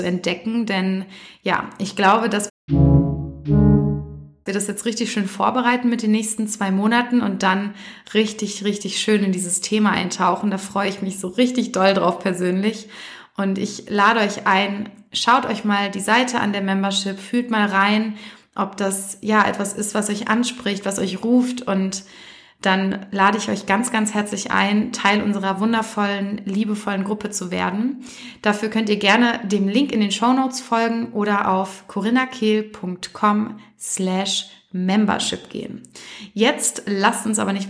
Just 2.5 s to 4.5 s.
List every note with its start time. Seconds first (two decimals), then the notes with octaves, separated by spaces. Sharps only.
2.71 D2 C#3 E3
3.47 D2 D3 G#3